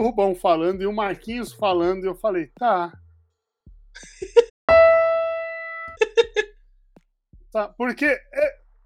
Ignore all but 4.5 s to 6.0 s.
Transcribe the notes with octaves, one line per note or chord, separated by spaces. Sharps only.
E5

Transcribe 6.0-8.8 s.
Tá, porque é,